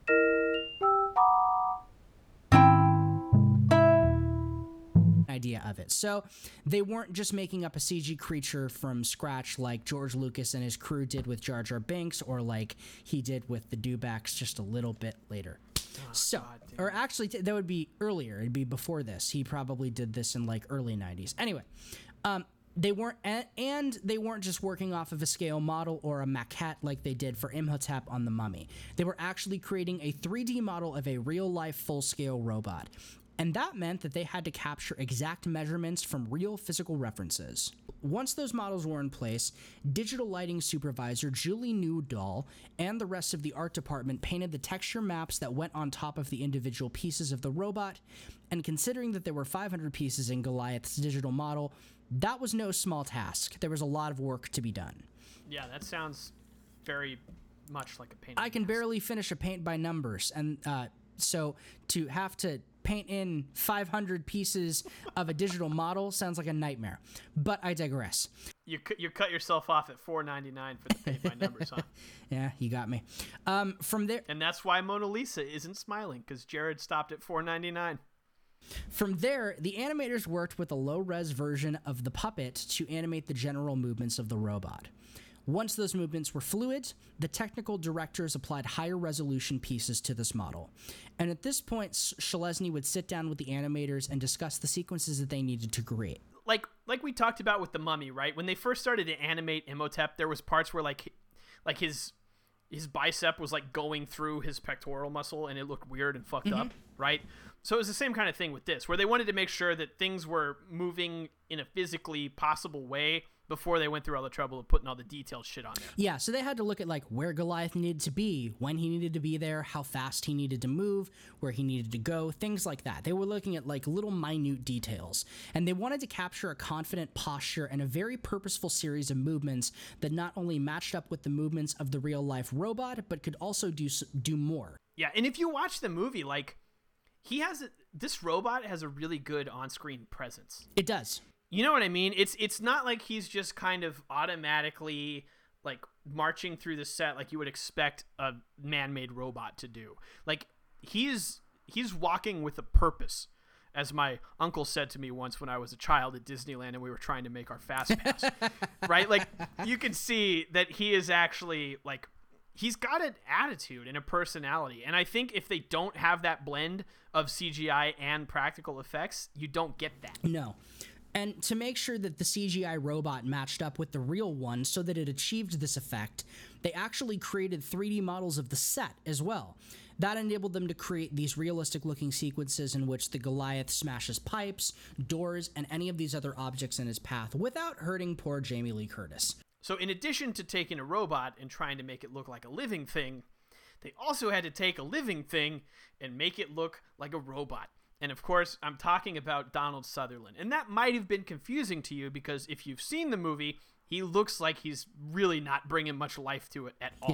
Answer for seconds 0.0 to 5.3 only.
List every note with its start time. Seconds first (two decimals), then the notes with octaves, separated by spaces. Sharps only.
0.07 E4 A#4 D#5 F6 A#6 E7
0.54 F7
0.81 G4 G5 E6
1.16 F#5 A#5 B5 D6 D#6
2.52 G#2 D#3 C4 C#4 E4 G5
3.33 G#2 C3 G#3
3.71 E4 E5
4.03 D#1
4.95 G#2 E3 F3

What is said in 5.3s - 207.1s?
idea of it. So they weren't just making up a CG creature from scratch like George Lucas and his crew did with Jar Jar Binks or like he did with the Dewbacks just a little bit later. So, or actually, t- that would be earlier. It'd be before this. He probably did this in like early '90s. Anyway, um, they weren't, and they weren't just working off of a scale model or a maquette like they did for Imhotep on the Mummy. They were actually creating a 3D model of a real-life, full-scale robot. And that meant that they had to capture exact measurements from real physical references. Once those models were in place, digital lighting supervisor Julie Newdoll and the rest of the art department painted the texture maps that went on top of the individual pieces of the robot. And considering that there were 500 pieces in Goliath's digital model, that was no small task. There was a lot of work to be done. yeah, that sounds very much like a paint. I can barely finish a paint by numbers, and uh, so to have to paint in 500 pieces of a digital model sounds like a nightmare. But I digress. You you cut yourself off at 4.99 for the paint by numbers, huh? Yeah, you got me. Um, from there, And that's why Mona Lisa isn't smiling because Jared stopped at 4.99. From there, the animators worked with a low res version of the puppet to animate the general movements of the robot. Once those movements were fluid, the technical directors applied higher resolution pieces to this model. And at this point, Schelesny would sit down with the animators and discuss the sequences that they needed to create. like like we talked about with the mummy right when they first started to animate imhotep there was parts where like like his his bicep was like going through his pectoral muscle and it looked weird and fucked up mm-hmm. right so it was the same kind of thing with this where they wanted to make sure that things were moving in a physically possible way before they went through all the trouble of putting all the detailed shit on there Yeah, so they had to look at like where Goliath needed to be, when he needed to be there, how fast he needed to move, where he needed to go, things like that. They were looking at like little minute details, and they wanted to capture a confident posture and a very purposeful series of movements that not only matched up with the movements of the real life robot, but could also do do more. yeah and if you watch the movie like he has a, this robot has a really good on-screen presence It does. You know what I mean? It's it's not like he's just kind of automatically like marching through the set like you would expect a man-made robot to do. Like he's he's walking with a purpose. As my uncle said to me once when I was a child at Disneyland and we were trying to make our fast pass. right? Like you can see that he is actually like he's got an attitude and a personality. And I think if they don't have that blend of CGI and practical effects, you don't get that. No. And to make sure that the CGI robot matched up with the real one so that it achieved this effect, they actually created 3D models of the set as well. That enabled them to create these realistic looking sequences in which the Goliath smashes pipes, doors, and any of these other objects in his path without hurting poor Jamie Lee Curtis. So, in addition to taking a robot and trying to make it look like a living thing, they also had to take a living thing and make it look like a robot. And of course, I'm talking about Donald Sutherland. And that might have been confusing to you because if you've seen the movie, he looks like he's really not bringing much life to it at all.